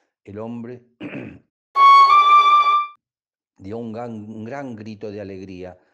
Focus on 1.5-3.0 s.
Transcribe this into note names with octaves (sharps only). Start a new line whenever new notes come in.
C#6
D6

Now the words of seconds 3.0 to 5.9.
dio un gran, un gran grito de alegría,